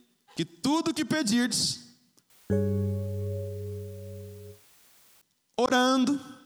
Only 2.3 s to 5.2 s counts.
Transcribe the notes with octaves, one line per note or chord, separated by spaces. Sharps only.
G2 G#4 C#5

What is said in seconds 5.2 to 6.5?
orando,